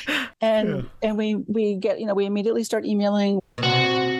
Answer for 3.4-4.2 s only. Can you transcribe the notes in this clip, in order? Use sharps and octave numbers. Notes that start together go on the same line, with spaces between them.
B2
C3 F#4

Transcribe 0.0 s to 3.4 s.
And Yeah. and we we get, you know, we immediately start emailing.